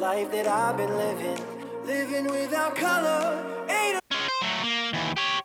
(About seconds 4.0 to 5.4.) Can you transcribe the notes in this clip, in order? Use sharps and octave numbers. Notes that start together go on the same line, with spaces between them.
G#3 C#4
C5
F#3 A3
A#3
D#2 E3
G4 C#5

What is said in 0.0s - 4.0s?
life that I've been living, living without color, ain't